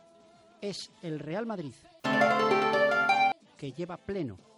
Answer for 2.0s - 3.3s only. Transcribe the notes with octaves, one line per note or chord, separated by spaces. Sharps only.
D3 A3 C4 C5
D5
F5
C5
A4
G4
A4
D5
F5
G5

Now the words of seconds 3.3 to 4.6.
que lleva pleno